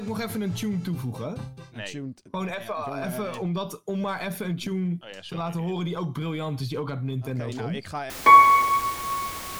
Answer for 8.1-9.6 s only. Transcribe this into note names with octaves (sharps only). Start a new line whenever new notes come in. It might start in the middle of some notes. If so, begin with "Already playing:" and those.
C#6